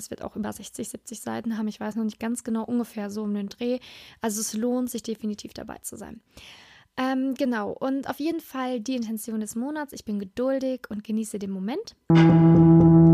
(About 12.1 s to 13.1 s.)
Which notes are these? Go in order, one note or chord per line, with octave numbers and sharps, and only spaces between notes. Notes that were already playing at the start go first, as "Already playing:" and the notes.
Already playing: E3
E3
E3
E3